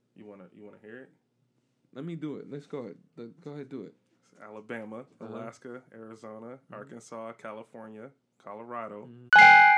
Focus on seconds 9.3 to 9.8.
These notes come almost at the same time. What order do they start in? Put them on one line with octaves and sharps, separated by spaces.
F#6 G#5 C7 G5